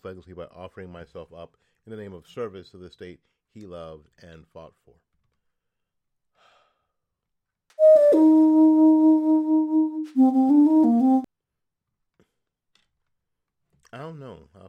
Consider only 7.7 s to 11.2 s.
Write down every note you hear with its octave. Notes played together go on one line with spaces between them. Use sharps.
D#5
D5
D#4
C4
C4
D4
D#4
A#3
C4